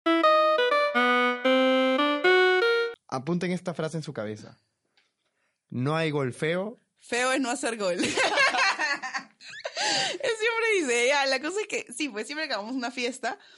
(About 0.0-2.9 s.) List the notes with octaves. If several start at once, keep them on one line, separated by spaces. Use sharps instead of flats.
E4
D#5
B4
D5
B3
C4
D4
F#4
A#4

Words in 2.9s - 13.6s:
Apunten esta frase en su cabeza. No hay golfeo. Feo es no hacer gol. Él siempre dice, ya, la cosa es que, sí, pues siempre que hagamos una fiesta,